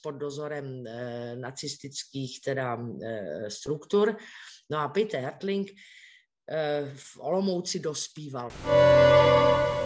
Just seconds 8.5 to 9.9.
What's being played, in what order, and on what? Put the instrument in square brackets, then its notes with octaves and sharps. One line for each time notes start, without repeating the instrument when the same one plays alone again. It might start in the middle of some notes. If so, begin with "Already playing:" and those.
[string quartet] F2 C3 D4 B4 C#5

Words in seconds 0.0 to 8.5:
pod dozorem nacistických teda struktur. No a Peter Hertling v Olomouci dospíval,